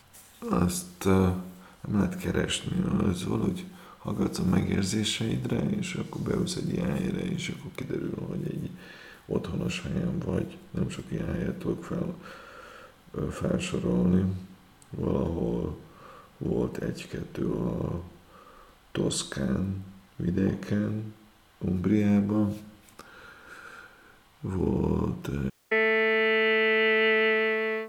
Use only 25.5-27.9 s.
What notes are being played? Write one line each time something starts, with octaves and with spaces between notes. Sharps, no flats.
A3